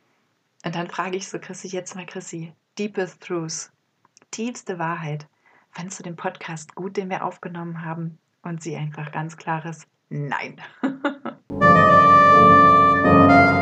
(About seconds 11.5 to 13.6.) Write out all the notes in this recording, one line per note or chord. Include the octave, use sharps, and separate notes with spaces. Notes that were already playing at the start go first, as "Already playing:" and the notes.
Already playing: G1 F#2 A3
G1 F#2 C#3 F3 A3 D5
D#5
D5
G1 F#2 C#3 F3 A3
G1 F#2 C#3 F3 A3 D#5
F5